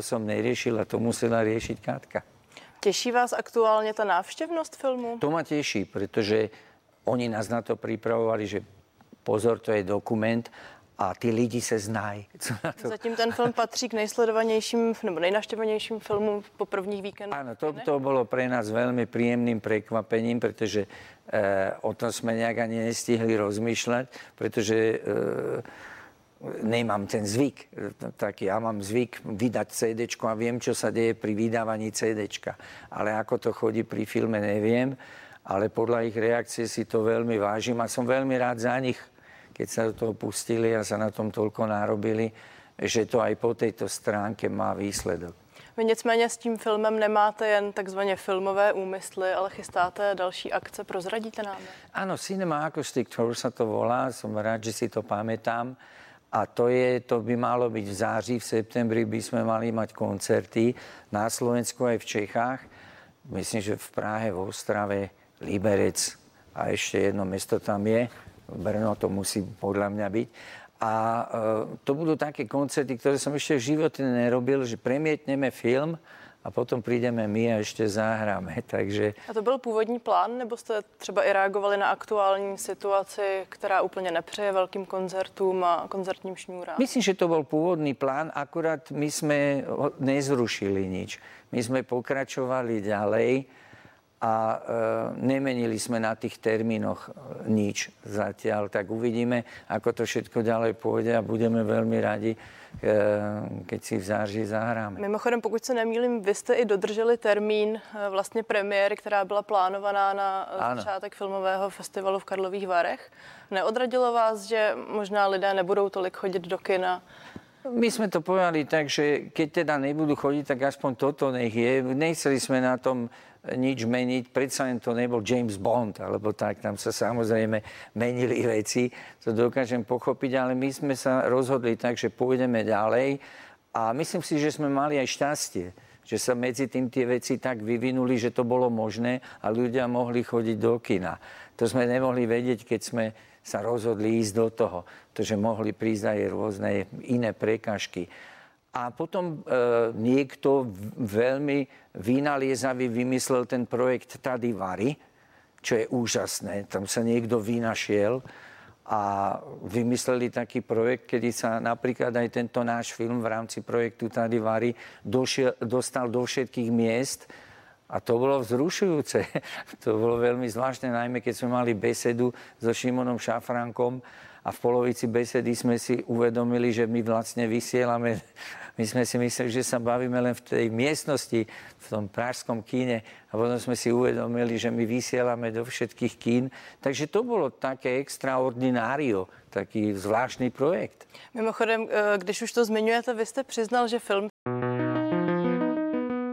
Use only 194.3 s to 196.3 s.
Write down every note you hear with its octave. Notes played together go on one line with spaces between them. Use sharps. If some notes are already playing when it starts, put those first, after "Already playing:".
B2
B2
D#4
D#4
F3
F3
B3
D#4
D#4
B3
B3